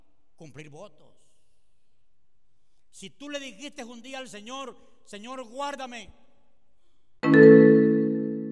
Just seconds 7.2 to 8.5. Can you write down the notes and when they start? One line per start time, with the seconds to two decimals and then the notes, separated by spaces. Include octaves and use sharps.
7.23 D#3 A3 C#4 E4 B4
7.34 A4
7.43 B4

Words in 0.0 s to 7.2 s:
cumplir votos. Si tú le dijiste un día al Señor, Señor, guárdame,